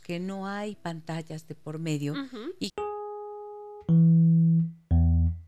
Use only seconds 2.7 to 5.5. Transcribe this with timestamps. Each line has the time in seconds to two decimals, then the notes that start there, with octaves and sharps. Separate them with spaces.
2.78 G#4
3.89 E3
4.91 E2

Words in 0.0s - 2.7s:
que no hay pantallas de por medio y